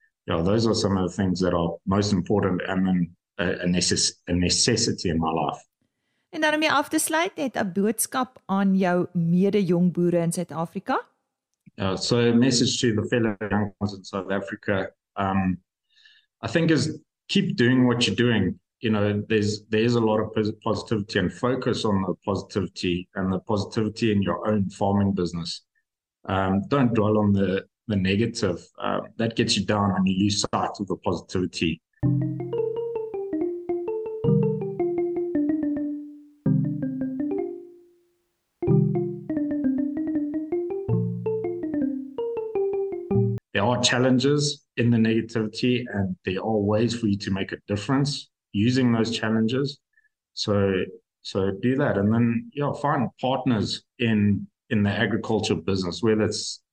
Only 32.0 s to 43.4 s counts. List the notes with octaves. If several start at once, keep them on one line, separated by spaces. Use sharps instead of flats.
C3 F3 D4
D#4
F4
A#4
A4
A#4
A4
G4
D#4
F4
F4
A4
A4
C3 D#3 G3 A#4
A4
G4
F4
F4
F4
D4
D#4
D4
D4
C3 D#3 G3 C4
D4
C4
C4
D4
G4
F4
F4
C3 D#3 G3 G4
F4
D#4
D4
D4
C4
D4
D#4
D#4
D4
D#4
F4
G4
A#2 F3 A4
A4
F4
D#4
D4
C4
A#4
A4
G4
G4
F4
A#2 G3 G4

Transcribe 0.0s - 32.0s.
yeah, those are some of the things that are most important and then a, a, necess- a necessity in my life. En dan om jy af te sluit, net 'n boodskap aan jou mede-jong boere in Suid-Afrika. Uh, so a message to the fellow young ones in South Africa, um, I think is keep doing what you're doing. You know, there's there's a lot of positivity and focus on the positivity and the positivity in your own farming business. Um, don't dwell on the the negative. Uh, that gets you down, and you lose sight of the positivity.